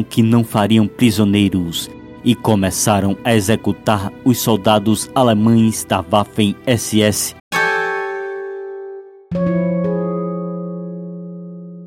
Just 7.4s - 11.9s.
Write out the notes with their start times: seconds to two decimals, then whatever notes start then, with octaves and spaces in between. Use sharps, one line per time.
7.52 G4 A4 C#5 G#5
9.32 F3 C#5
9.46 E4
9.84 G#4